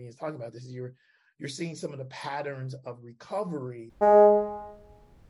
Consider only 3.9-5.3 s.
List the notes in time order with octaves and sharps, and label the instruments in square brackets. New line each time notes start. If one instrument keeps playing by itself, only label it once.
[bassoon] G#3